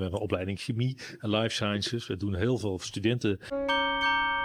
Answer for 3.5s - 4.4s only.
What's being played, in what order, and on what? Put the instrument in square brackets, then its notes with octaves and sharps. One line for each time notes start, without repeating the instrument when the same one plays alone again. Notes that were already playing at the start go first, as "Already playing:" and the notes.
Already playing: [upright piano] C#4
[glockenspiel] A#5 D6 G6 C#7 G7
A#5 D6 G6 C#7 G7